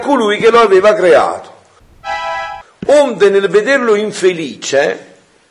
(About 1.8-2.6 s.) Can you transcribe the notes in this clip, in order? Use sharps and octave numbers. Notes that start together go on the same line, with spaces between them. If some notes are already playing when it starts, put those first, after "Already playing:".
E5 G5 G#5 B5